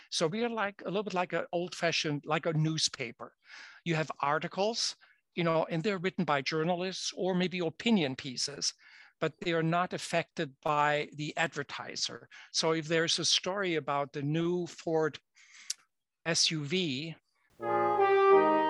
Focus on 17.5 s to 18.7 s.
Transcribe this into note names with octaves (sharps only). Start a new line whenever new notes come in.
A#2 F3 G#4
G4
G#2 D#3 D#4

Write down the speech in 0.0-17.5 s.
So we are like a little bit like an old fashioned, like a newspaper. You have articles, you know, and they're written by journalists or maybe opinion pieces, but they are not affected by the advertiser. So if there's a story about the new Ford SUV